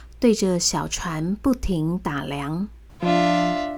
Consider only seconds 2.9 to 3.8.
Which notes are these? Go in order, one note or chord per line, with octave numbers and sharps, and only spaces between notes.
F3 D4 F4 E5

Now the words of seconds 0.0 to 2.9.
对着小船不停打量。